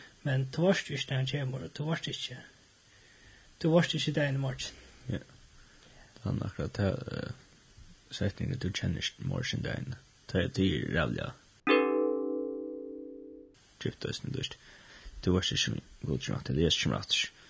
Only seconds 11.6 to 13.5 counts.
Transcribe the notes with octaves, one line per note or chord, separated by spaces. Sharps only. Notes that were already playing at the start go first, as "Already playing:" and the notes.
C#4 D#4 G4 A4 B4